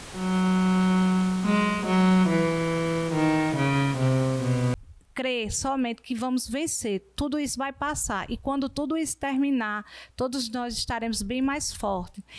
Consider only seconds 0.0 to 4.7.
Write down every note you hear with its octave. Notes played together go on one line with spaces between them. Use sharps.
F#3
G#3
F#3
E3
D#3
C#3
C3
B2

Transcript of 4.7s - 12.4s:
crer somente que vamos vencer. Tudo isso vai passar. E quando tudo isso terminar, todos nós estaremos bem mais fortes.